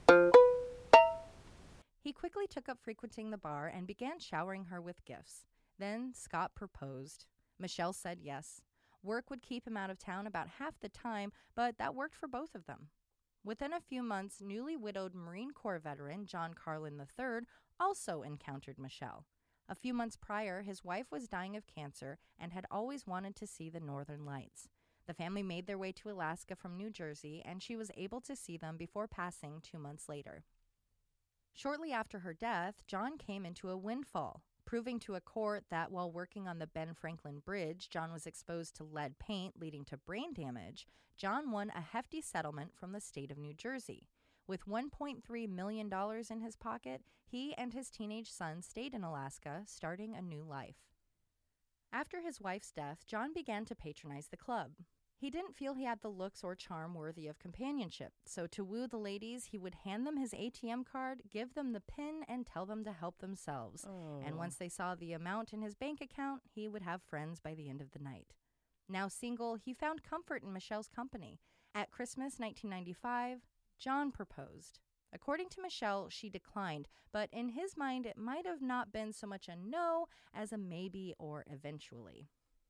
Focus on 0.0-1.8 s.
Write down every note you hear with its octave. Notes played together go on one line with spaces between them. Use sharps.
F3
B4
E5 A#5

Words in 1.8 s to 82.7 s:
He quickly took up frequenting the bar and began showering her with gifts. Then Scott proposed. Michelle said yes. Work would keep him out of town about half the time, but that worked for both of them. Within a few months, newly widowed Marine Corps veteran John Carlin III also encountered Michelle. A few months prior, his wife was dying of cancer and had always wanted to see the northern lights. The family made their way to Alaska from New Jersey, and she was able to see them before passing two months later. Shortly after her death, John came into a windfall, proving to a court that while working on the Ben Franklin Bridge, John was exposed to lead paint, leading to brain damage. John won a hefty settlement from the state of New Jersey. With $1.3 million in his pocket, he and his teenage son stayed in Alaska, starting a new life. After his wife's death, John began to patronize the club. He didn't feel he had the looks or charm worthy of companionship, so to woo the ladies, he would hand them his ATM card, give them the PIN, and tell them to help themselves. And once oh. they saw the amount in his bank account, he would have friends by the end of the night. Now single, he found comfort in Michelle's company. At Christmas 1995, John proposed. According to Michelle, she declined, but in his mind, it might have not been so much a no as a maybe or eventually.